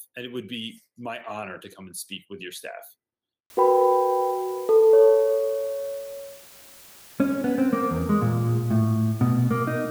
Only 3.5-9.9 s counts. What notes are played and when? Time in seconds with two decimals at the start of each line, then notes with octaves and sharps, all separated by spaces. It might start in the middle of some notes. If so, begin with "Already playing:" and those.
3.57 F#4 A#4 B4 G5 B5
4.69 A4
4.93 C#5
7.20 C#4
7.44 B3
7.58 C4
7.73 A#3
7.91 E2
8.09 G#3
8.22 A#2
8.71 A2
9.21 B2
9.51 A#3
9.67 D#4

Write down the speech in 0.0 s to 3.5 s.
And it would be my honor to come and speak with your staff.